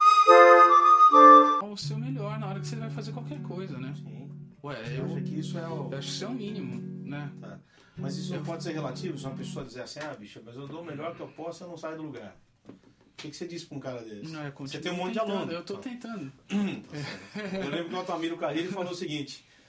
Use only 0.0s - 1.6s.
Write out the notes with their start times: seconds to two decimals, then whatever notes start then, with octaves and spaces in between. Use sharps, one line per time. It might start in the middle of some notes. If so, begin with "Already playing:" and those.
Already playing: D#6
0.27 F4 A4 C5
0.56 D#6
0.69 D6
0.83 D#6
0.97 D#6
1.11 D4 A4 C5 D6
1.41 D6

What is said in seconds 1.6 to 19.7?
o seu melhor na hora que você vai fazer qualquer coisa, né? Sim. Ué, eu, acho que isso é o. Eu acho que isso é o mínimo, né? Tá. Mas isso eu... não pode ser relativo se uma pessoa dizer assim, ah, bicho, mas eu dou o melhor que eu posso e eu não saio do lugar. O que, que você diz pra um cara desse? Não, você tem um monte tentando, de aluno. Eu tô tentando. eu lembro que o Altamiro Carreiro falou o seguinte